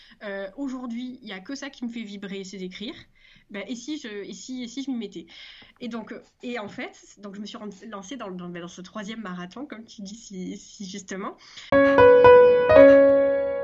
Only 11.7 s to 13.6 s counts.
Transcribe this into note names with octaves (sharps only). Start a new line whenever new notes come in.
C#4 C#5
B4
B4
D#5
C#4 C#5